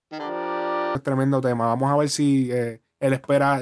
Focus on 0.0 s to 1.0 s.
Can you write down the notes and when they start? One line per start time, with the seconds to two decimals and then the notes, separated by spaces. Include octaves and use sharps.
0.12 D#3
0.19 D3 F3 D4 G4 A#4 D5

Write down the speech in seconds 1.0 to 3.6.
es tremendo tema. Vamos a ver si él espera